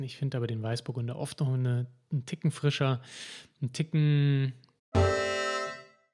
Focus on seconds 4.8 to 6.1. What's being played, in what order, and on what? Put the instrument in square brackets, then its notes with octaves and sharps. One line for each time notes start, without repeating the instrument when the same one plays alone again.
[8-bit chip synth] F#2 [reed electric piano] A3 G4 D5 [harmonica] C4 E5